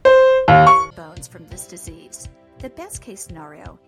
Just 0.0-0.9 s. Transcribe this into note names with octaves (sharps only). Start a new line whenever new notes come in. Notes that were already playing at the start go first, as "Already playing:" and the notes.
C5
D#2
C#6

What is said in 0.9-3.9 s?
bones from this disease. The best case scenario